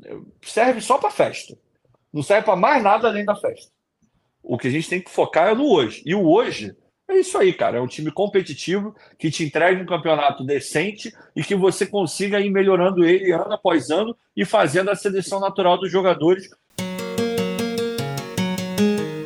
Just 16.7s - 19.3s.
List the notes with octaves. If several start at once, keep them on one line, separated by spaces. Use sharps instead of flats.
F#3
A#3
A#3
F#3
A#3
A#3
C#3
F#3
F#3
F#3
G#3
D#3